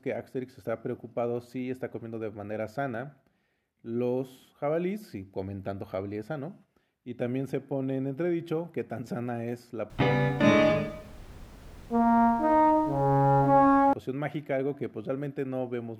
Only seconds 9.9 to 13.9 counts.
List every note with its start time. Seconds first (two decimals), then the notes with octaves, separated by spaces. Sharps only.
10.00 C#3 G3 B3
10.41 A2 D#3 G#3 D4
11.92 A#3
12.41 D#4
12.87 C#3
13.46 C#4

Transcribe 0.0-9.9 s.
que Asterix está preocupado si está comiendo de manera sana. Los jabalíes, y comentando jabalí es sano, y también se pone en entredicho que tan sana es la